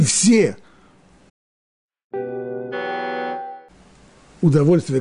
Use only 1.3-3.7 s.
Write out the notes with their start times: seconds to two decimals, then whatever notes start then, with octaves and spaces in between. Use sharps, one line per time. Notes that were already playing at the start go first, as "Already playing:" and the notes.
2.14 C#2 B2 G4 B4
2.73 E2 F#3 B3 B4 G5